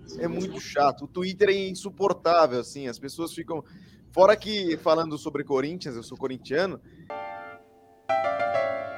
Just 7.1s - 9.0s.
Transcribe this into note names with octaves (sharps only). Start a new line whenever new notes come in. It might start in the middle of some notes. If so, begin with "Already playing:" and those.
Already playing: A4 D5 F5 G5
E5 G5
D5 F5
D5 F5
C#5 E5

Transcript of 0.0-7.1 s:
É muito chato. O Twitter é insuportável, assim. As pessoas ficam. Fora que, falando sobre Corinthians, eu sou corintiano,